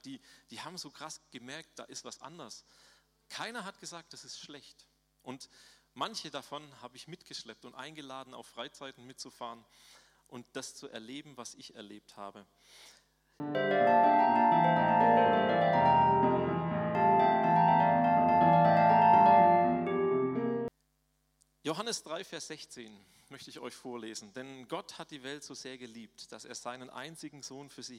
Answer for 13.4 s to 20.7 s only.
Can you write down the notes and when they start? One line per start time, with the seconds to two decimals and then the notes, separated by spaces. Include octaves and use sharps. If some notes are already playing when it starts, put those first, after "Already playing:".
Already playing: D3 D4
13.54 G3 C5 E5
13.71 D5 F5
13.80 A#1
13.87 F5 A5
14.03 D4 E5 G5
14.19 G5 A#5
14.28 A#2
14.36 F5 A5
14.51 E3 E5 G5
14.64 C5 E5
14.76 A1 G5 A#5
14.88 F5 A5
15.00 A#3 D5 F5
15.17 A4 C5
15.25 G2
15.33 C5 E5
15.49 E3 D5 F5
15.61 E5 G5
15.73 F1 G5 A#5
15.86 G5 A#5
15.98 G3
16.23 F2
16.47 E3
16.71 A1
16.95 G3 F5 A5
17.19 A2 E5 G5
17.43 E3 F5 A5
17.56 G5 A#5
17.68 G1 E5 G5
17.80 D5 F5
17.93 G1
18.04 F5 A5
18.17 F2
18.29 F5 A5
18.41 E3 D5 F5
18.53 D5 F5
18.64 A1 E5 G5
18.77 F5 A5
18.89 A3 G5 A#5
19.02 F5 A5
19.13 G2 F5 A5
19.26 D5 F5
19.38 F3
19.62 E2
19.87 E2 G4
20.11 C3
20.35 A#3